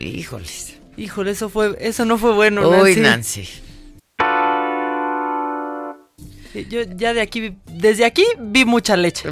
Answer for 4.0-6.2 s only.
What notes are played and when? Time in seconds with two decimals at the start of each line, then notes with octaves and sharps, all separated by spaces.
4.20 D4 F4 F#4 A4 B4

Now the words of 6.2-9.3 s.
Yo ya de aquí, vi- desde aquí vi mucha leche.